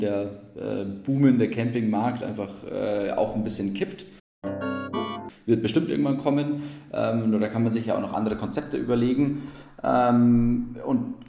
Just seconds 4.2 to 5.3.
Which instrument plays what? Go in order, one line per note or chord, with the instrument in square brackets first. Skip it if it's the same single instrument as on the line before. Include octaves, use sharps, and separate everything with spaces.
[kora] G2 C3
[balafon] G3 C4 A4 [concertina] C#5 F6
[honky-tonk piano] G#3 A3 F4 [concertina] B5 C#6 D6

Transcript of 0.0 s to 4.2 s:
der äh, boomende Campingmarkt einfach äh, auch ein bisschen kippt.